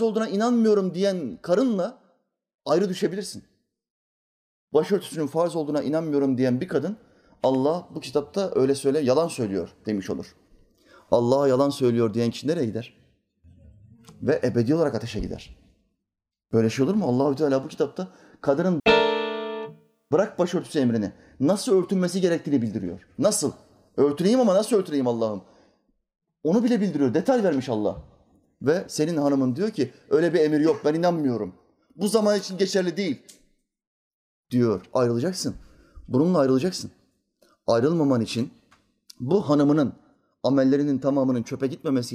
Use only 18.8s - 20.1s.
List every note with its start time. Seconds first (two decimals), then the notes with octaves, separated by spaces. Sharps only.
18.86 A3 D4 A#4 D5